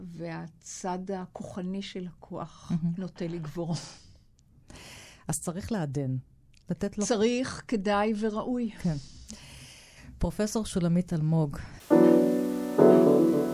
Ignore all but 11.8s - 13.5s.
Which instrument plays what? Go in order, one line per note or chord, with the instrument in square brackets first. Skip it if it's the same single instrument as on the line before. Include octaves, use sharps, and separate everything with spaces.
[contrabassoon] E3 [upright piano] F#3 B3 D4
[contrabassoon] D3 [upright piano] F#3 B3 E4 G#4
[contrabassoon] E3
D3
E3
D3